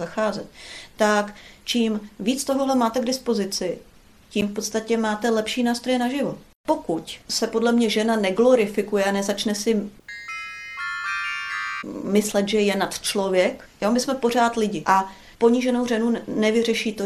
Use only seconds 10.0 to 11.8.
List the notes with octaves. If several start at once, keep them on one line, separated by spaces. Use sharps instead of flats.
G#6 A#6 C7
E6 C7 D#7
C#6 F6 A6
D6 F6 G6 A#6 D7 D#7
C#7 D7 F7
D#6 F6 G#6 A6 B6 C7